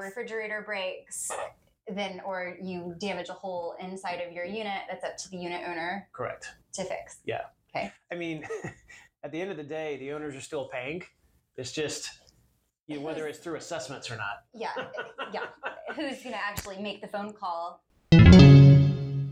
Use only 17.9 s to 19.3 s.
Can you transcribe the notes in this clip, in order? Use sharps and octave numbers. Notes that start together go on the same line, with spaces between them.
E3
A2
F2
F#3
C#3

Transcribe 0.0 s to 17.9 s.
refrigerator breaks, then or you damage a hole inside of your unit, that's up to the unit owner correct, to fix. yeah. Okay. I mean, at the end of the day, the owners are still paying. It's just you know, whether it's through assessments or not. Yeah, yeah. Who's going to actually make the phone call?